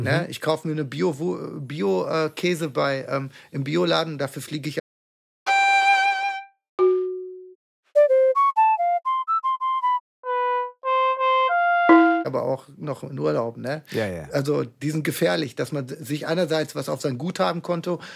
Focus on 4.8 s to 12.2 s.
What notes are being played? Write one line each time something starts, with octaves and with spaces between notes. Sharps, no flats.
G5
F#4
D5
C5
C#6
A5
F5
C6
E6
C6
C6
B5
B4
C5
C5
F5
E4